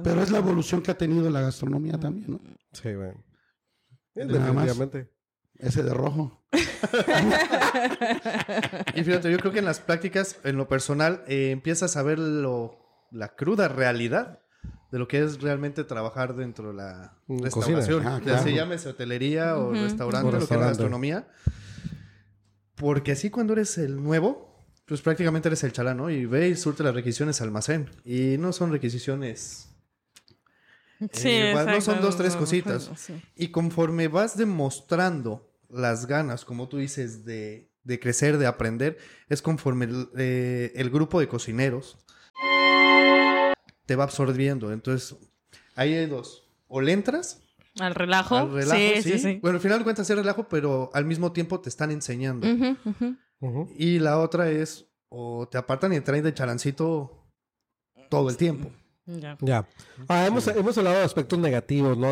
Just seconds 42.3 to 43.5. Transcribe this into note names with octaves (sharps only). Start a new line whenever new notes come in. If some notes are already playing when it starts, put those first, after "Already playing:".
C#4 F#4 A4 C6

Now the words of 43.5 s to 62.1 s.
te va absorbiendo. Entonces, ahí hay dos. O le entras Al relajo. al relajo, sí, sí, sí, sí. Bueno, al final de cuentas es relajo, pero al mismo tiempo te están enseñando. Y la otra es, o te apartan y traen de chalancito todo el tiempo. Ya. Ya. Ah, hemos, hemos hablado de aspectos negativos, ¿no?